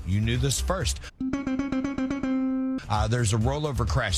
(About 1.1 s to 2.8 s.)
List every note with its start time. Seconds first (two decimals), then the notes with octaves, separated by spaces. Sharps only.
1.20 C4
1.33 C#4
1.47 C4
1.59 C#4
1.72 C4
1.84 C#4
1.98 C4
2.10 C#4
2.23 C4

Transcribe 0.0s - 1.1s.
You knew this first.